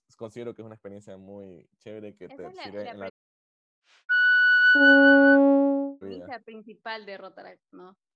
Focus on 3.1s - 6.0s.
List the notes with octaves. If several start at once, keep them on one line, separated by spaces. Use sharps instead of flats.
F#6
C#4